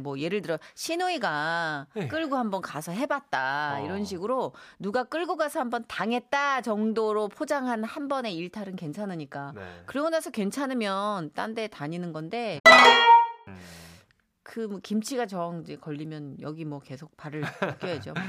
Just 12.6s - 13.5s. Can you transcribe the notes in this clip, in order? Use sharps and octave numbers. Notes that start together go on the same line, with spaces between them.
E5
D#6
C#6
A#4